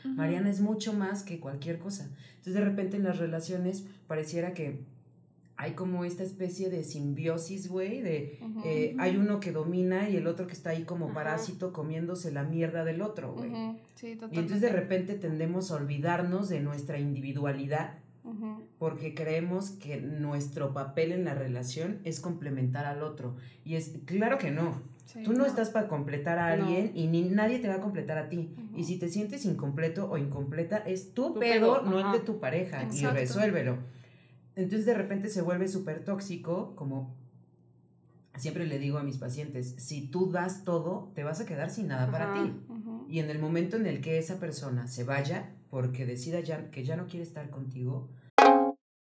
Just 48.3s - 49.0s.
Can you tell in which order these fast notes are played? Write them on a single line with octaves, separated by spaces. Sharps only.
C#4 C#3 C4